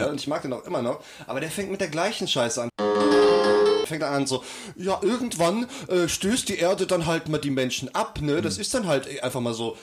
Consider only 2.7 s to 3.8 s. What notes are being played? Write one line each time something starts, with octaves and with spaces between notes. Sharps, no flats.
G#2
G#2
D4
F3 G#4
G4
F3
G#2 G#4
A4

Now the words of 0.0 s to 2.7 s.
ne? und ich mag den auch immer noch, aber der fängt mit der gleichen Scheiße an,